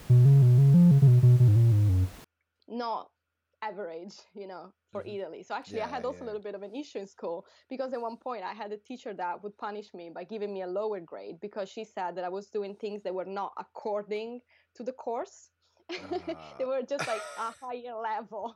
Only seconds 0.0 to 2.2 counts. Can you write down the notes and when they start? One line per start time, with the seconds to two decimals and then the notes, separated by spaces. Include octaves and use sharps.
0.09 B2
0.25 C#3
0.42 B2
0.58 C#3
0.74 F3
0.91 C#3
1.02 C#3
1.07 B2
1.23 B2
1.40 B2
1.48 G#2
1.56 A#2
1.72 G#2
1.89 F#2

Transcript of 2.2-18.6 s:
not average, you know, for mm-hmm. Italy. So actually, yeah, I had also yeah. a little bit of an issue in school because at one point I had a teacher that would punish me by giving me a lower grade because she said that I was doing things that were not according to the course. Uh, they were just like a higher level.